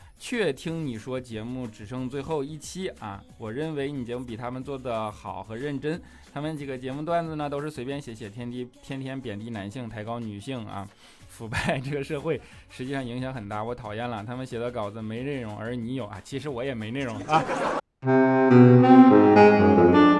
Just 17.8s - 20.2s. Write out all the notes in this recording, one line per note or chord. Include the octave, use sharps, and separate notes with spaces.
C3
B2
C4
G#2
G#3
F#2
F2
D4